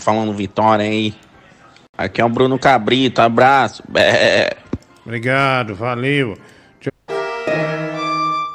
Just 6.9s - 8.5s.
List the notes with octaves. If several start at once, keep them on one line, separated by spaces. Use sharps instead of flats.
A#3 G4 A#4 E5
D#3 E3 D#5
D6